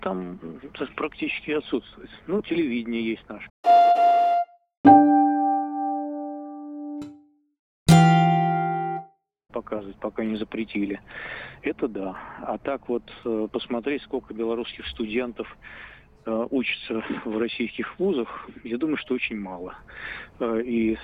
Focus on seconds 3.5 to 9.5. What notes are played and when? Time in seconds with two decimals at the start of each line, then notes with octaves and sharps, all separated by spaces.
3.66 F5
3.97 F5
4.85 D4 G5
7.88 E3 F4 G4 F5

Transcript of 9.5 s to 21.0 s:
показывать, пока не запретили. Это да. А так вот э, посмотреть, сколько белорусских студентов э, учатся в российских вузах, я думаю, что очень мало. И,